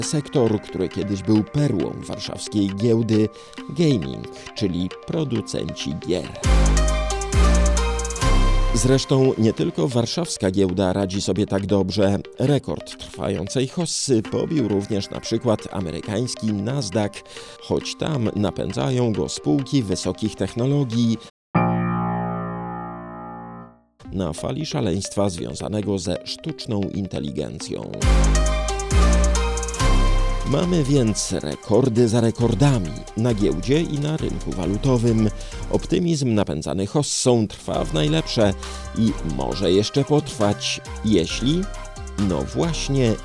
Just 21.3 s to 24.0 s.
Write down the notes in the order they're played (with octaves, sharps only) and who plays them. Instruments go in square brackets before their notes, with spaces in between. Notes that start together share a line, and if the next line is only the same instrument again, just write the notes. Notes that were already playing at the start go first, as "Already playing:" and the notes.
[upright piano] A#1 D7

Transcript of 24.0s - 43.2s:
na fali szaleństwa związanego ze sztuczną inteligencją. Mamy więc rekordy za rekordami na giełdzie i na rynku walutowym. Optymizm napędzany hossą trwa w najlepsze i może jeszcze potrwać, jeśli no właśnie,